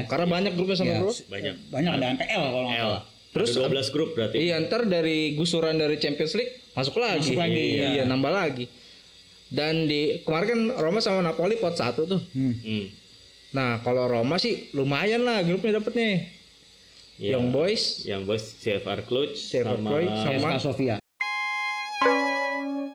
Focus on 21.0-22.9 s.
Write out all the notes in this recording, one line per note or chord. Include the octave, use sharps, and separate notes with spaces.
G#5 C6 C7
C#4 B4 C#5 D5 B5 C6